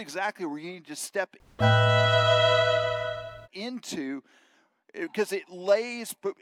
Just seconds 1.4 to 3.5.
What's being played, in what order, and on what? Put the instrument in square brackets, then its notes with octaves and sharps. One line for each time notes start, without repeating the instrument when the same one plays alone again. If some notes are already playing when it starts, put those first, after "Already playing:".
[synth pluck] A2 G5 [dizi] B4 [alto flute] D#5 [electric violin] E5